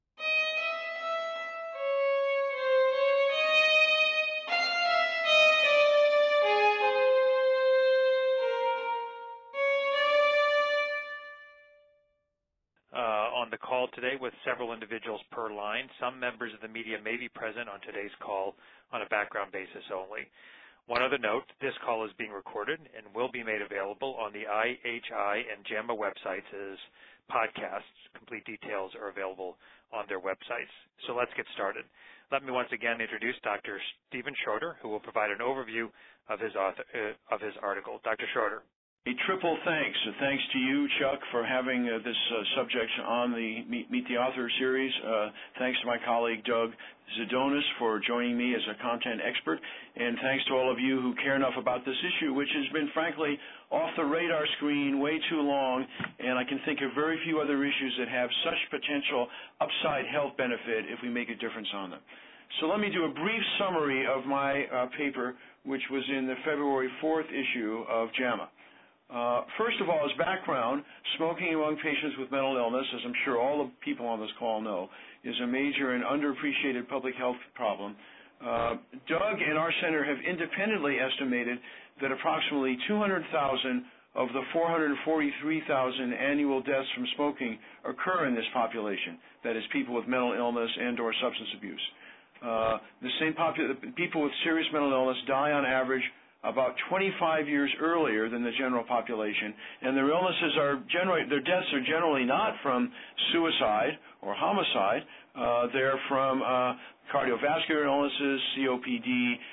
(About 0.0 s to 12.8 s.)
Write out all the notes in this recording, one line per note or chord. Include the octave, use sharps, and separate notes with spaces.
D#5
E5
E5
C#5
C5
C#5
D#5
F5
E5
D#5
D5
G#4
C5
A#4
C#5
D5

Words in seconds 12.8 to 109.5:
uh, on the call today with several individuals per line. Some members of the media may be present on today's call on a background basis only. One other note, this call is being recorded and will be made available on the IHI and JAMA websites as podcasts. Complete details are available on their websites. So let's get started. Let me once again introduce Dr. Steven Schroeder, who will provide an overview of his, author, uh, of his article. Dr. Schroeder. A triple thanks. Thanks to you, Chuck, for having uh, this uh, subject on the Meet, Meet the Author series. Uh, thanks to my colleague Doug Ziedonis for joining me as a content expert. And thanks to all of you who care enough about this issue, which has been, frankly, off the radar screen way too long. And I can think of very few other issues that have such potential upside health benefit if we make a difference on them. So let me do a brief summary of my uh, paper, which was in the February 4th issue of JAMA. Uh, first of all, as background, smoking among patients with mental illness, as I'm sure all the people on this call know, is a major and underappreciated public health problem. Uh, Doug and our center have independently estimated that approximately 200,000 of the 443,000 annual deaths from smoking occur in this population. That is, people with mental illness and/or substance abuse. Uh, the same popul- people with serious mental illness die on average about 25 years earlier than the general population, and their illnesses are generally their deaths are generally not from suicide or homicide. Uh, they're from uh, cardiovascular illnesses, COPD,